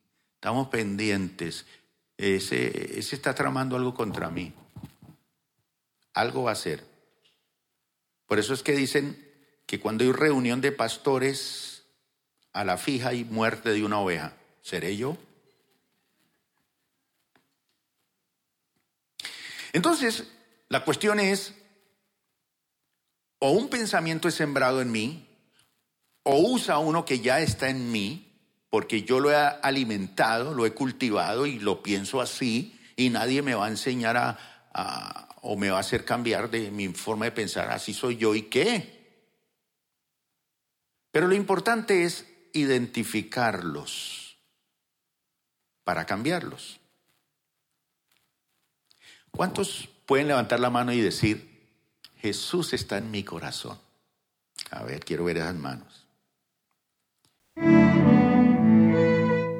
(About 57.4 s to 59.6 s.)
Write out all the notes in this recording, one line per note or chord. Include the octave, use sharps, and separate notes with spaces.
F#2 D3 A3 E4
B3
A2 E3 A3
B4